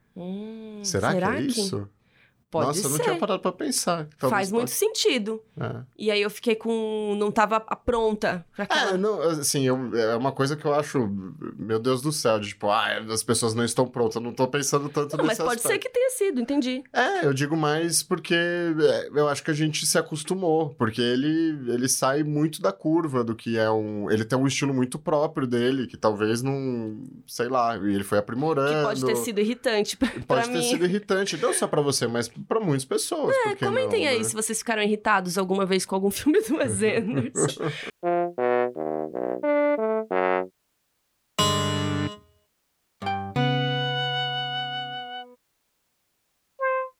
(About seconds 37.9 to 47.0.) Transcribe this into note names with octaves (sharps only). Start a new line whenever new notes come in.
F3
B2
D#2
B1
D4
A3
F#2
G2 D3 G#3
G2 G5
C#3 B3 F#5
C5